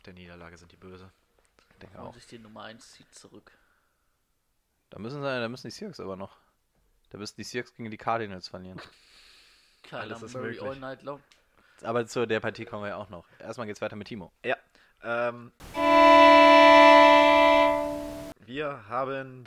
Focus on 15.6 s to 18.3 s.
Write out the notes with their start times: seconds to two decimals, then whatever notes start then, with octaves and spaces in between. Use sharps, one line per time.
15.80 D4 E4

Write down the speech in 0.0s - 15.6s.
der Niederlage sind die böse. Ich denke Und auch. sich die Nummer 1 zieht zurück. Da müssen, sie, da müssen die Seahawks aber noch. Da müssen die Seahawks gegen die Cardinals verlieren. Kyler Alles ist Murray möglich. all night long. Aber zu der Partie kommen wir ja auch noch. Erstmal geht's weiter mit Timo. Ja. Ähm,